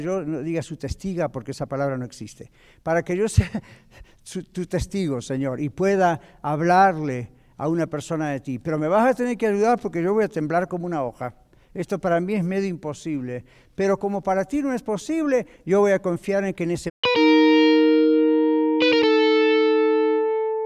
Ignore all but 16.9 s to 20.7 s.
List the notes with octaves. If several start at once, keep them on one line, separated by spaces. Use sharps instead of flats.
B4
D#4 A#4
B4
A#4
A4